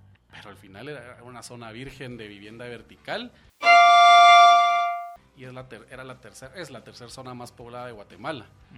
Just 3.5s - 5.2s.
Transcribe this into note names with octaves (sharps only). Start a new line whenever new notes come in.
F5 D6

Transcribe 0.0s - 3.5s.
pero al final era una zona virgen de vivienda vertical